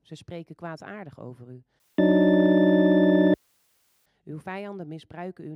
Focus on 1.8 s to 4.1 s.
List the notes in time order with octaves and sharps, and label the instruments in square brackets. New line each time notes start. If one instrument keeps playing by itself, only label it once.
[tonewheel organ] F#3 D4 D#4 A6